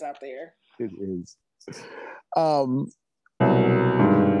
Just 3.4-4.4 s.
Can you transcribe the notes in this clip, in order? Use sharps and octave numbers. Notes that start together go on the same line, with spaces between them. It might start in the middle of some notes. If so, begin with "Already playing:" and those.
Already playing: C2 B2 F#3
G2 D#3 G#3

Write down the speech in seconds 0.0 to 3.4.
out there. It is. Um,